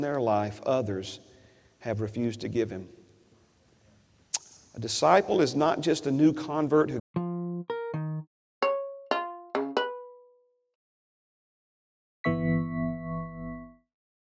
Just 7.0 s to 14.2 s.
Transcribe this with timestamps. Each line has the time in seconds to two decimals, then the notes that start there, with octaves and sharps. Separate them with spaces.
7.16 F3
7.70 A#4
7.94 D#3
8.62 C#5
9.11 F4
9.55 C#3
9.77 B4
12.24 G1 E3 B3 E5 C#6 B6